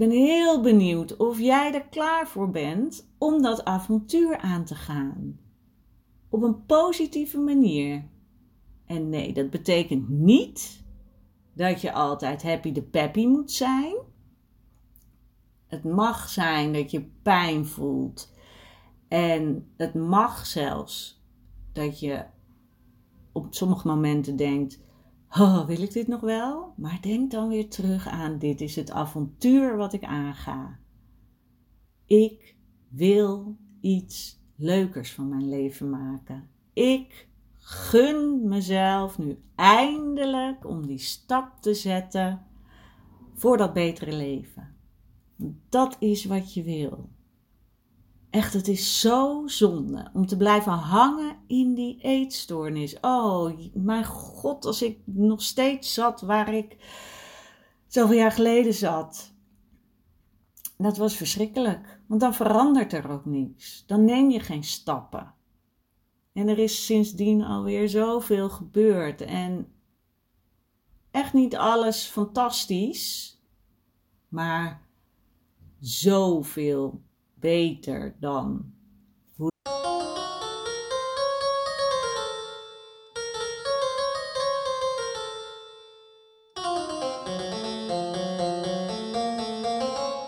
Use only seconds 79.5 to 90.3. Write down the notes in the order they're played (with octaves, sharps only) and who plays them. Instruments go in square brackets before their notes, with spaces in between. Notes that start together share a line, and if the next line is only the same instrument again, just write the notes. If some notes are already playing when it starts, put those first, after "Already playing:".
[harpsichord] C#4
F4
D#4
F#4
A4
A#4
C5
C#5
C#5
D#5
C#5
C5
A#4
A4
A#4
A4
A#4
C#5
C5
C#5
D#5
C5
C#5
C5
C5
A#4
A4
F#4
F4
D#4
D#4
C4
F#3
F#3
A3
A3
F3
F#3
F3
F#3
A3
A#3
A3
A#3
C4
C#4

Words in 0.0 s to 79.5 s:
ben heel benieuwd of jij er klaar voor bent om dat avontuur aan te gaan. Op een positieve manier. En nee, dat betekent niet dat je altijd happy de peppy moet zijn. Het mag zijn dat je pijn voelt. En het mag zelfs dat je op sommige momenten denkt: oh, wil ik dit nog wel? Maar denk dan weer terug aan: dit is het avontuur wat ik aanga. Ik wil iets leukers van mijn leven maken. Ik gun mezelf nu eindelijk om die stap te zetten voor dat betere leven. Dat is wat je wil. Echt, het is zo zonde om te blijven hangen in die eetstoornis. Oh, mijn god, als ik nog steeds zat waar ik zoveel jaar geleden zat. Dat was verschrikkelijk, want dan verandert er ook niets. Dan neem je geen stappen. En er is sindsdien alweer zoveel gebeurd. En echt niet alles fantastisch, maar zoveel beter dan hoe